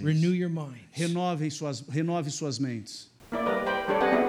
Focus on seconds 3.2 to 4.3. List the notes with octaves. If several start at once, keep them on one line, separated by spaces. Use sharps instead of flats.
A#3 E4 D5
G3 A#4 B4 D#5
C5 G5 B5
G3 D4 G4 A4 C#5 D5
C4 B4 D#5 F#5 G#5
B3 E4 F#4 G#4